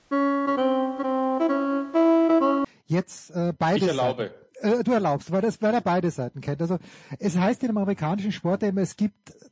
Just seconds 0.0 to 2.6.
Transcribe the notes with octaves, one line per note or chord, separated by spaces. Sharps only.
C#4
C#4
C4
C#4
C4
E4
C#4
E4
E4
C#4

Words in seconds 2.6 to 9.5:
jetzt äh, beide ich erlaube. Seiten, äh, du erlaubst, weil, das, weil er beide Seiten kennt. Also es heißt in dem amerikanischen Sport immer, es gibt